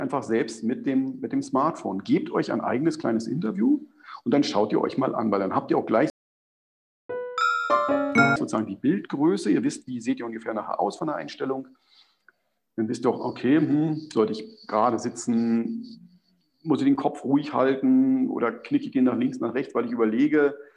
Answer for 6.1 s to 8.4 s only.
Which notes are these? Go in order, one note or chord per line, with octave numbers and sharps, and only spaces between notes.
B4
E6 F6
D5 C6 D6
C#4 D5
A#2 C#3 F6 C#7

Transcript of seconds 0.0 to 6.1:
einfach selbst mit dem, mit dem Smartphone. Gebt euch ein eigenes kleines Interview und dann schaut ihr euch mal an, weil dann habt ihr auch gleich